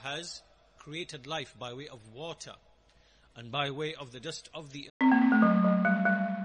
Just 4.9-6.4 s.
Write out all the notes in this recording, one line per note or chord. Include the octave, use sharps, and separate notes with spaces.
C4
A#3
C4
A3
F#3
F#3
G3
G3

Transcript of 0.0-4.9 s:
has created life by way of water and by way of the dust of the